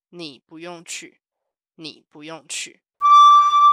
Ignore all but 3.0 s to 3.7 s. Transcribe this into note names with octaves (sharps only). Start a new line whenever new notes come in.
D6